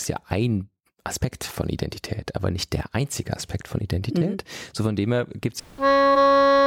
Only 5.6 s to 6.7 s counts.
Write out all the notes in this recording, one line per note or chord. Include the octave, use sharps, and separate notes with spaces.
C#4
C#4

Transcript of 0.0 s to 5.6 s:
ist ja ein Aspekt von Identität, aber nicht der einzige Aspekt von Identität. Mhm. So von dem her gibt's